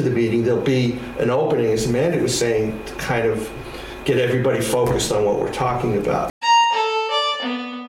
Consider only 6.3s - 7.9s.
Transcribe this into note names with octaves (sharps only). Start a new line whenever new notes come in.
A#5
A4
D5
B3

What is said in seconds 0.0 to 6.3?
the meeting, there'll be an opening, as Amanda was saying, to kind of get everybody focused on what we're talking about.